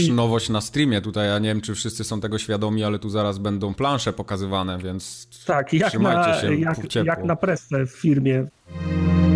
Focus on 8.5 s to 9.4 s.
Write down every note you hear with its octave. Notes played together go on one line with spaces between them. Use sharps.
F2 D#3 C5 D#5
C5 D#5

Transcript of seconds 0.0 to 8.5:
też nowość na streamie tutaj, ja nie wiem, czy wszyscy są tego świadomi, ale tu zaraz będą plansze pokazywane, więc tak, jak na, się jak, jak na presę w firmie,